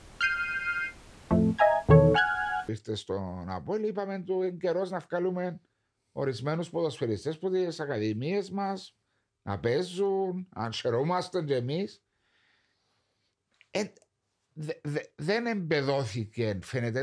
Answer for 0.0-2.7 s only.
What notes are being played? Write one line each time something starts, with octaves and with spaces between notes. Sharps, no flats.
F6 G6 C7 D#7
F2 A2 A3
D#5 E5 G#5 A#5 G#6
E2 B2 D#3 A4 C#5
F#5 G#5 F6 F#6 G#6